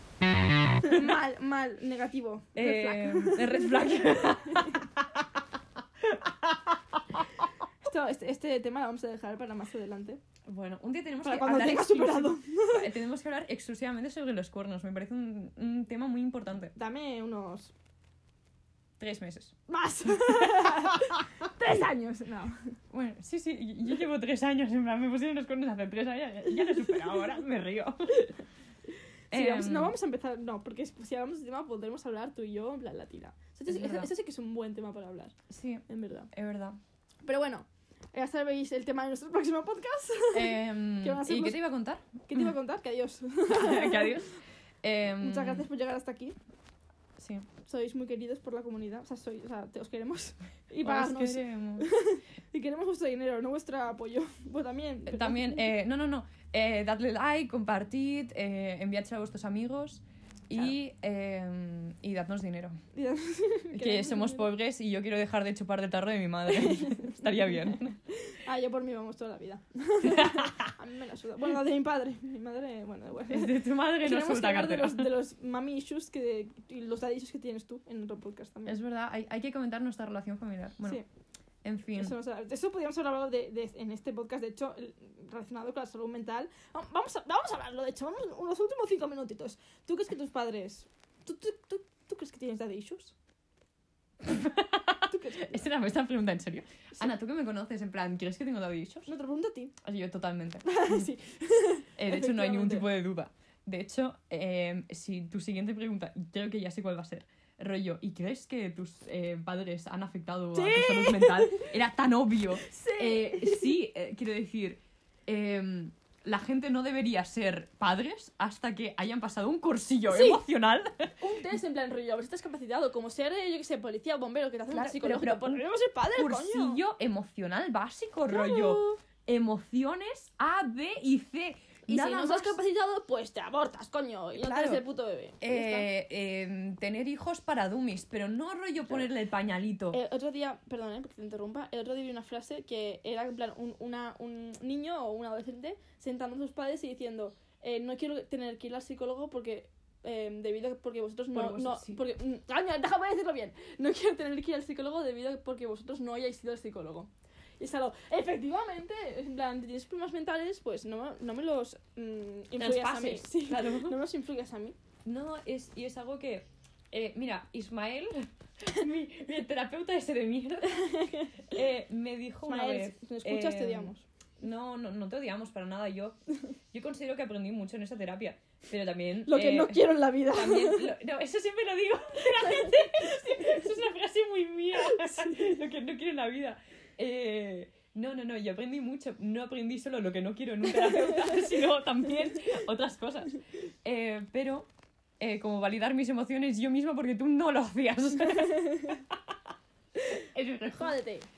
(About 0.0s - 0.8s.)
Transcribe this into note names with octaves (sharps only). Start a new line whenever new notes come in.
F#3
F#2
D3
B1